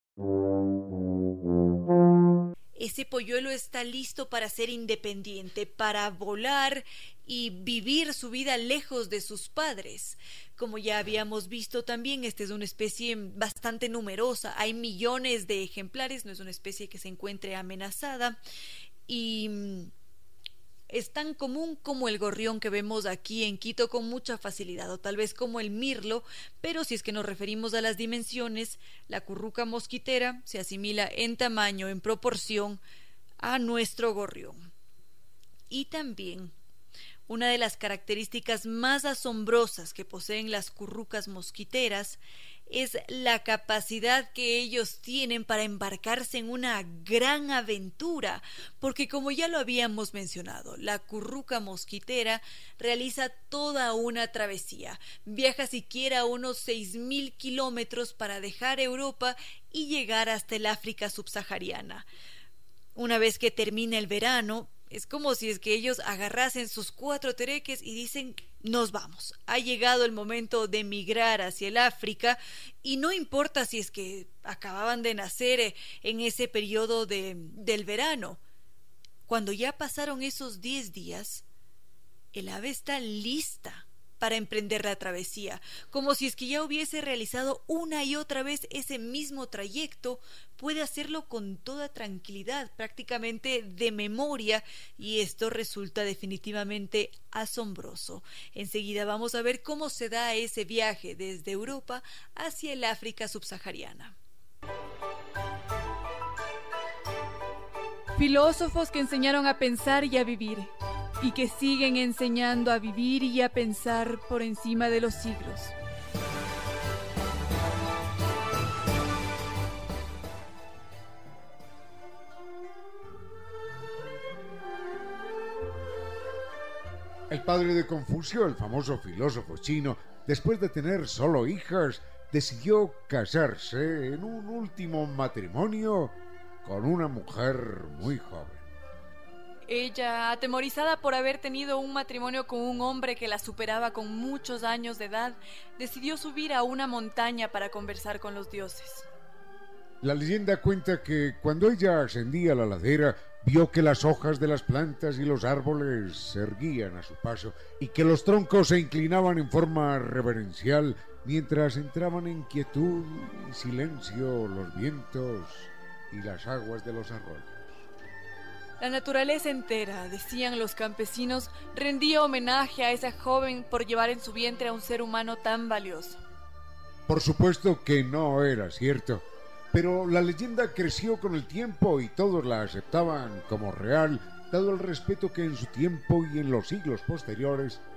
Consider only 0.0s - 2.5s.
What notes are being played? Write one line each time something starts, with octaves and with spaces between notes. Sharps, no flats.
G2
F#2
F2
F3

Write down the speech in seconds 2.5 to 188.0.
ese polluelo está listo para ser independiente, para volar y vivir su vida lejos de sus padres. Como ya habíamos visto también, esta es una especie bastante numerosa, hay millones de ejemplares, no es una especie que se encuentre amenazada y mm, es tan común como el gorrión que vemos aquí en Quito con mucha facilidad, o tal vez como el mirlo, pero si es que nos referimos a las dimensiones, la curruca mosquitera se asimila en tamaño, en proporción a nuestro gorrión. Y también una de las características más asombrosas que poseen las currucas mosquiteras es la capacidad que ellos tienen para embarcarse en una gran aventura, porque como ya lo habíamos mencionado, la curruca mosquitera realiza toda una travesía, viaja siquiera unos seis mil kilómetros para dejar Europa y llegar hasta el África subsahariana. Una vez que termina el verano, es como si es que ellos agarrasen sus cuatro tereques y dicen nos vamos. Ha llegado el momento de migrar hacia el África y no importa si es que acababan de nacer eh, en ese periodo de, del verano. Cuando ya pasaron esos diez días, el ave está lista para emprender la travesía, como si es que ya hubiese realizado una y otra vez ese mismo trayecto, puede hacerlo con toda tranquilidad, prácticamente de memoria, y esto resulta definitivamente asombroso. Enseguida vamos a ver cómo se da ese viaje desde Europa hacia el África subsahariana. Filósofos que enseñaron a pensar y a vivir y que siguen enseñando a vivir y a pensar por encima de los siglos. El padre de Confucio, el famoso filósofo chino, después de tener solo hijas, decidió casarse en un último matrimonio con una mujer muy joven. Ella, atemorizada por haber tenido un matrimonio con un hombre que la superaba con muchos años de edad, decidió subir a una montaña para conversar con los dioses. La leyenda cuenta que cuando ella ascendía a la ladera, vio que las hojas de las plantas y los árboles se erguían a su paso y que los troncos se inclinaban en forma reverencial mientras entraban en quietud y silencio los vientos y las aguas de los arroyos. La naturaleza entera, decían los campesinos, rendía homenaje a esa joven por llevar en su vientre a un ser humano tan valioso. Por supuesto que no era cierto, pero la leyenda creció con el tiempo y todos la aceptaban como real, dado el respeto que en su tiempo y en los siglos posteriores